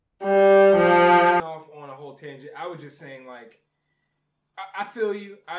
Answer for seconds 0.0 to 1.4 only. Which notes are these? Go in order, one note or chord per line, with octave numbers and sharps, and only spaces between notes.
G3
F3